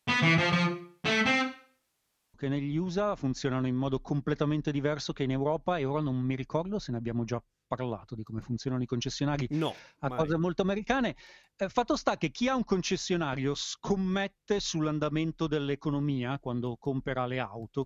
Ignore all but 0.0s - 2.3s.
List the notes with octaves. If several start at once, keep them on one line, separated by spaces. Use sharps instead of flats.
B3
E3
F3
F3
A3
C4